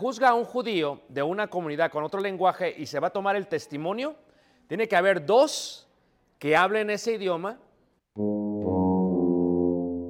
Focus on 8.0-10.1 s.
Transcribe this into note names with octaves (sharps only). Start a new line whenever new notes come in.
G#2
F#2
F2